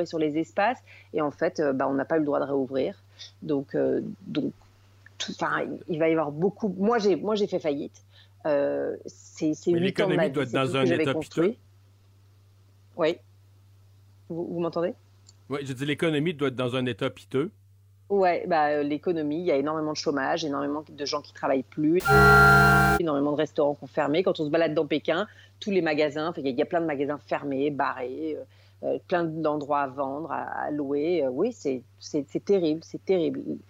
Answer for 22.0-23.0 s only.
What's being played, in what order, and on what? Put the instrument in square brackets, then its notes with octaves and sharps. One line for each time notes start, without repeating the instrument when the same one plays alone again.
[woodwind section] C2 C#3 G5 F6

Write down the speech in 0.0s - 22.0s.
sur les espaces. Et en fait, euh, bah, on n'a pas eu le droit de réouvrir. Donc, euh, donc enfin, il va y avoir beaucoup. Moi, j'ai, moi, j'ai fait faillite. Euh, c'est, c'est huit ans de ma vie, doit être dans un état construit. Oui. Vous, vous m'entendez? Oui, je dis l'économie doit être dans un état piteux. Ouais, bah, l'économie, il y a énormément de chômage, énormément de gens qui travaillent plus,